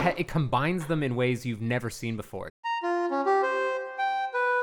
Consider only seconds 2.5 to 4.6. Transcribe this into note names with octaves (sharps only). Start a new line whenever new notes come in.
A#5
F4
C#4
G4
C5
G5
B4